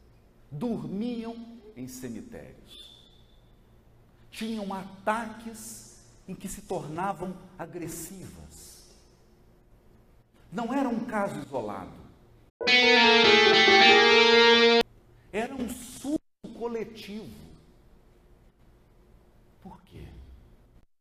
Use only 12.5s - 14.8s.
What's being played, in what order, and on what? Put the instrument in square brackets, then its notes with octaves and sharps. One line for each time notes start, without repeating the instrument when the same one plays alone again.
[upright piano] B4
[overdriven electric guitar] B3
[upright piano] A#4
[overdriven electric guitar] A#3
[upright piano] A4
[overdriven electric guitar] A3 [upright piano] G#4
[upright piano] G4
[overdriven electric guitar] A3
[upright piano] G4
[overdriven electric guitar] A#3
[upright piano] G#4
A4
A#4
A#4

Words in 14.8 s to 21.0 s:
era um surto coletivo. Por quê?